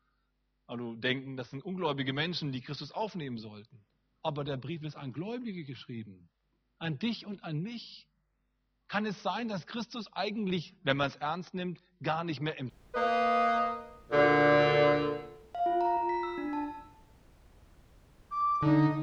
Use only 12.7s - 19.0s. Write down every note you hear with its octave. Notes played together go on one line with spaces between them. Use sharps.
A#3 B4 D#5
D2 A#2 D3
F5
F4
A#5
F4
B6
E6
D4
A5
D6
D3 D#4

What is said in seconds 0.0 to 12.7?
Also denken, das sind ungläubige Menschen, die Christus aufnehmen sollten. Aber der Brief ist an Gläubige geschrieben. An dich und an mich. Kann es sein, dass Christus eigentlich, wenn man es ernst nimmt, gar nicht mehr im